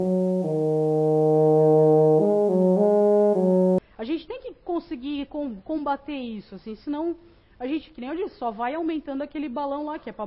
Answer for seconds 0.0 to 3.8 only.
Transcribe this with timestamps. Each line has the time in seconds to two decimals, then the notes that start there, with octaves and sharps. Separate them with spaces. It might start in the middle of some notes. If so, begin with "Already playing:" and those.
Already playing: F#3
0.44 D#3
2.20 G#3
2.49 F#3
2.77 G#3
3.35 F#3